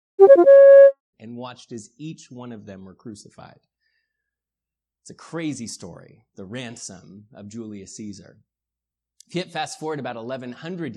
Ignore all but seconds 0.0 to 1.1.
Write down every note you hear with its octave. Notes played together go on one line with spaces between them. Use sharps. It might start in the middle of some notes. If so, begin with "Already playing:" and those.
G4
C#5
F4
C#5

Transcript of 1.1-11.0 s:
and watched as each one of them were crucified. It's a crazy story, the ransom of Julius Caesar. If you fast forward about 1100